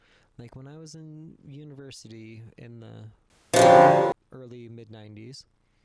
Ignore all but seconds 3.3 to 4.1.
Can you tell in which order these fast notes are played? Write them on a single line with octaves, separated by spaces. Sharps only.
F3 F#2 G3 D3